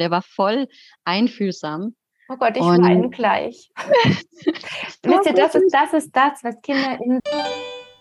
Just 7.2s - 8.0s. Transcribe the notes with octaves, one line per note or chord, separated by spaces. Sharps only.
D5
D4
G5
B4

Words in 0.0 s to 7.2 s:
er war voll einfühlsam. Oh Gott, ich und weine gleich. Wisst ihr, das ist, das ist das, was Kinder in